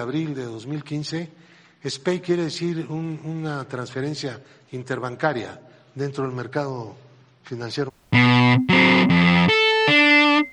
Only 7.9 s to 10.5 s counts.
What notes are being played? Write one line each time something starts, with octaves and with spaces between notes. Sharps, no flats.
B2
F#3 C4
F2
A4
D4